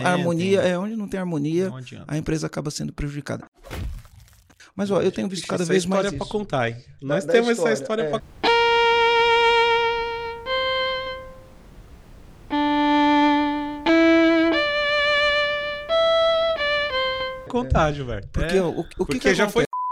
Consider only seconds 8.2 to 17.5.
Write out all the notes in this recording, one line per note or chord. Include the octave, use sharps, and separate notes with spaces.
A#4
C5
D4
E4
D5
E5
D5
C5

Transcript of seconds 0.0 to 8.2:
harmonia, é onde não tem harmonia, Não a empresa acaba sendo prejudicada. Mas ó, eu tenho visto cada vez história mais é pra contar, hein? Nós da temos história, essa história é, pra é.